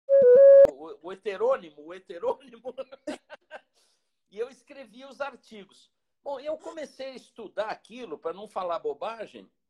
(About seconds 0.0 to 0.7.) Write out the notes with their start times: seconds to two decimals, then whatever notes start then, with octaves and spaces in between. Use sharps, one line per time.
0.10 C#5
0.23 B4
0.37 C#5